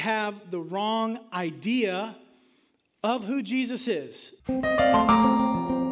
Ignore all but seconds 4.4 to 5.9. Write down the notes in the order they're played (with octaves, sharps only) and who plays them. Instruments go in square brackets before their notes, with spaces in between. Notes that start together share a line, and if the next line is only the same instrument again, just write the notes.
[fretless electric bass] C4
[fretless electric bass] C4 [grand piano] D#5
[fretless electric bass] C4 [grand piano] D5 F5
[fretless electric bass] A3 [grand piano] A5 C6
[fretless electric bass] A3 [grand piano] A#5 D6
[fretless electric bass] C4
C4
F3
C4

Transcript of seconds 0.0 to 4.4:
have the wrong idea of who Jesus is.